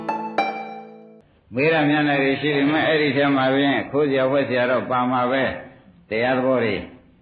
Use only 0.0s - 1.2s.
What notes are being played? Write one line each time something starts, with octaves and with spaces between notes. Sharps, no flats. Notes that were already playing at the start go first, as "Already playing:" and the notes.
Already playing: E3 A3
A5
G5